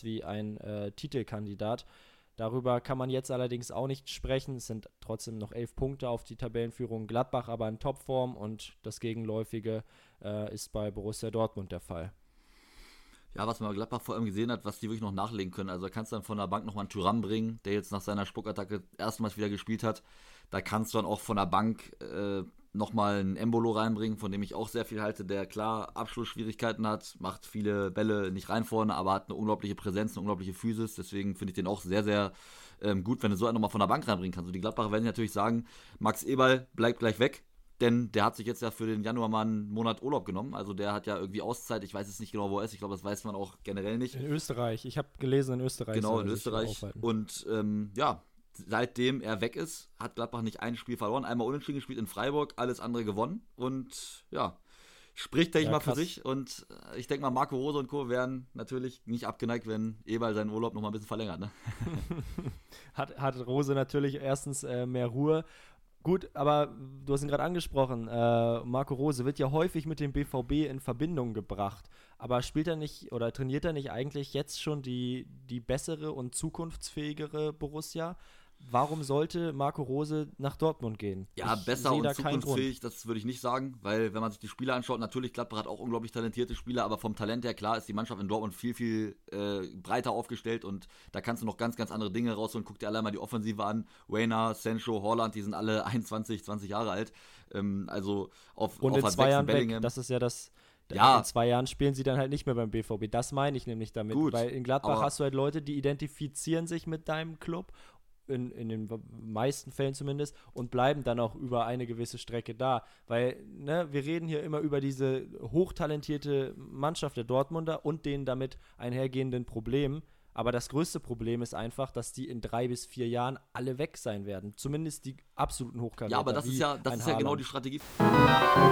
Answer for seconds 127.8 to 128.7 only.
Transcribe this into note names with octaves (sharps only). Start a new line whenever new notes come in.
A#2 E3 G#3
D2 B2 B4 D#6
E5 G5 A#5 D6
F#4 C5 D5
F2 C#3 G4 C6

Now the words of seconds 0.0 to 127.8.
wie ein äh, Titelkandidat. Darüber kann man jetzt allerdings auch nicht sprechen. Es sind trotzdem noch elf Punkte auf die Tabellenführung. Gladbach aber in Topform und das Gegenläufige äh, ist bei Borussia Dortmund der Fall. Ja, was man bei Gladbach vor allem gesehen hat, was die wirklich noch nachlegen können. Also da kannst du dann von der Bank nochmal einen Tyrann bringen, der jetzt nach seiner Spuckattacke erstmals wieder gespielt hat. Da kannst du dann auch von der Bank äh, nochmal einen Embolo reinbringen, von dem ich auch sehr viel halte, der klar Abschlussschwierigkeiten hat, macht viele Bälle nicht rein vorne, aber hat eine unglaubliche Präsenz, eine unglaubliche Physis. Deswegen finde ich den auch sehr, sehr ähm, gut, wenn du so einen nochmal von der Bank reinbringen kannst. Und die Gladbacher werden natürlich sagen, Max Eberl bleibt gleich weg. Denn der hat sich jetzt ja für den Januar mal einen Monat Urlaub genommen. Also der hat ja irgendwie Auszeit. Ich weiß jetzt nicht genau, wo er ist. Ich glaube, das weiß man auch generell nicht. In Österreich. Ich habe gelesen, in Österreich. Genau, in Österreich. Und ähm, ja, seitdem er weg ist, hat Gladbach nicht ein Spiel verloren. Einmal unentschieden gespielt in Freiburg, alles andere gewonnen. Und ja, spricht, denke ja, ich mal, krass. für sich. Und äh, ich denke mal, Marco Rose und Co. wären natürlich nicht abgeneigt, wenn Eberl seinen Urlaub noch mal ein bisschen verlängert. Ne? hat, hat Rose natürlich erstens äh, mehr Ruhe. Gut, aber du hast ihn gerade angesprochen. Äh, Marco Rose wird ja häufig mit dem BVB in Verbindung gebracht. Aber spielt er nicht oder trainiert er nicht eigentlich jetzt schon die, die bessere und zukunftsfähigere Borussia? Warum sollte Marco Rose nach Dortmund gehen? Ja, ich besser und zukunftsfähig, das würde ich nicht sagen, weil wenn man sich die Spieler anschaut, natürlich Gladbach hat auch unglaublich talentierte Spieler, aber vom Talent her, klar, ist die Mannschaft in Dortmund viel, viel äh, breiter aufgestellt und da kannst du noch ganz, ganz andere Dinge rausholen. Guck dir alle mal die Offensive an. Wayner, Sancho, Holland, die sind alle 21, 20 Jahre alt. Ähm, also auf, und auf in zwei Jahren Bellingham. weg, das ist ja das ja. In zwei Jahren spielen sie dann halt nicht mehr beim BVB. Das meine ich nämlich damit. Gut, weil in Gladbach hast du halt Leute, die identifizieren sich mit deinem Club in, in den meisten Fällen zumindest, und bleiben dann auch über eine gewisse Strecke da. Weil, ne, wir reden hier immer über diese hochtalentierte Mannschaft der Dortmunder und den damit einhergehenden Problemen. Aber das größte Problem ist einfach, dass die in drei bis vier Jahren alle weg sein werden. Zumindest die absoluten Hochkaräter. Ja, aber das ist ja, das ist ja genau die Strategie